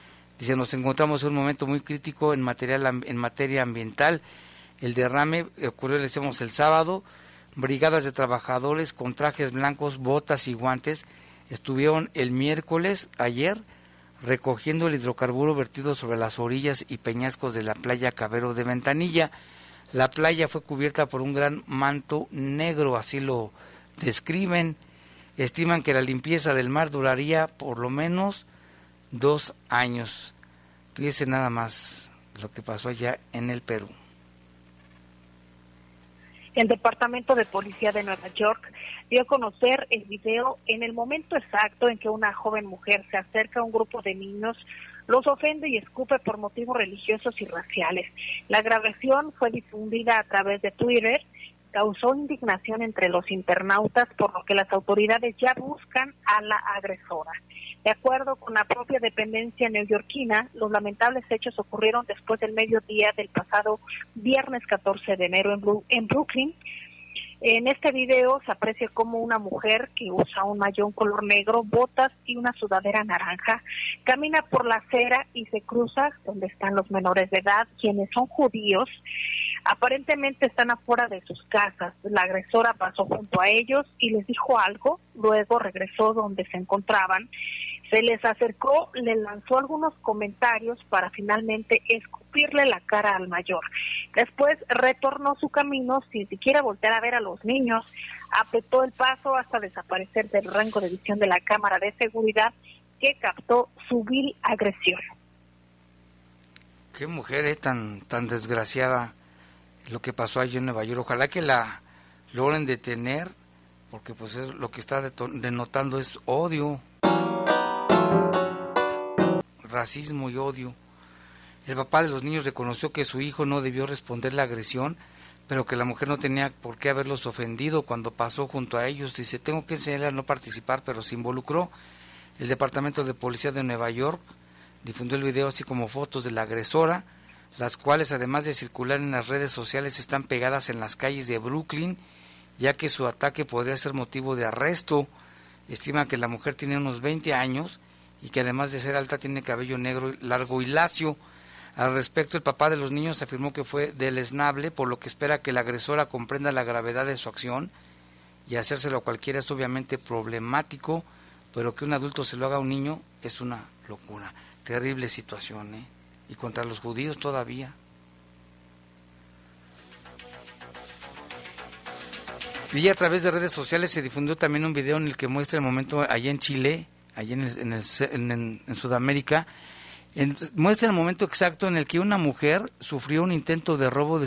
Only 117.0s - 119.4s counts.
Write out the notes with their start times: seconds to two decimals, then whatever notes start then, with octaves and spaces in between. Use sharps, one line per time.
117.03 E3 F#3 G3 A#3 C#4
117.47 B3 D#4 G4
117.89 E3 F#3 A3 D4 F4 A4 C#5
118.11 F3 G3
118.33 C#4 F#4 A4 C#5
118.76 D4 F#4 B4 D5
119.18 E3 F#3 D4 G4 C5 D#5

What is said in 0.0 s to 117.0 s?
Dice, nos encontramos en un momento muy crítico en, material, en materia ambiental. El derrame ocurrió, decimos, el sábado. Brigadas de trabajadores con trajes blancos, botas y guantes estuvieron el miércoles, ayer, recogiendo el hidrocarburo vertido sobre las orillas y peñascos de la playa Cabero de Ventanilla. La playa fue cubierta por un gran manto negro, así lo describen. Estiman que la limpieza del mar duraría por lo menos dos años. Fíjese nada más lo que pasó allá en el Perú. El Departamento de Policía de Nueva York dio a conocer el video en el momento exacto en que una joven mujer se acerca a un grupo de niños, los ofende y escupe por motivos religiosos y raciales. La grabación fue difundida a través de Twitter causó indignación entre los internautas, por lo que las autoridades ya buscan a la agresora. De acuerdo con la propia dependencia neoyorquina, los lamentables hechos ocurrieron después del mediodía del pasado viernes 14 de enero en, Brooklyn. En este video se aprecia como una mujer que usa un mayón color negro, botas y una sudadera naranja camina por la acera y se cruza donde están los menores de edad, quienes son judíos. Aparentemente están afuera de sus casas. La agresora pasó junto a ellos y les dijo algo, luego regresó donde se encontraban se les acercó, le lanzó algunos comentarios para finalmente escupirle la cara al mayor. Después retornó su camino sin siquiera voltear a ver a los niños, apretó el paso hasta desaparecer del rango de visión de la cámara de seguridad que captó su vil agresión. Qué mujer eh, tan, tan desgraciada lo que pasó allí en Nueva York. Ojalá que la logren detener, porque pues es, lo que está denotando es odio,